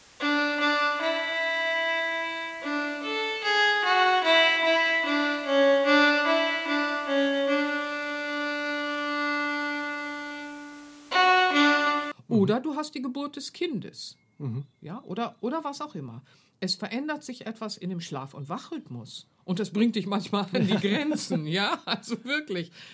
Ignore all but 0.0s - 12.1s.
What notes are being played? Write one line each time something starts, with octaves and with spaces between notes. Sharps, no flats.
D4
D4
E4
D4
A4
G#4
F#4
E4
E4
D4
C#4
D4
E4
D4
C#4
D4
F#4
D4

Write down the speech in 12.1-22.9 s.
Oder mhm. du hast die Geburt des Kindes. Mhm. Ja, oder, oder was auch immer. Es verändert sich etwas in dem Schlaf- und Wachrhythmus. Und das bringt dich manchmal an die Grenzen, ja, also wirklich.